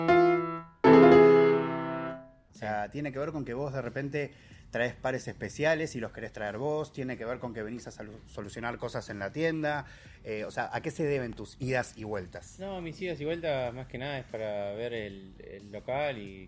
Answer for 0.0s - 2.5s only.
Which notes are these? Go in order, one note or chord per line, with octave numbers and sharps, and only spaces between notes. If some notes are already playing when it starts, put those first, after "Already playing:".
Already playing: E3
F4
C3 E3 A4
G#4
F4
G#4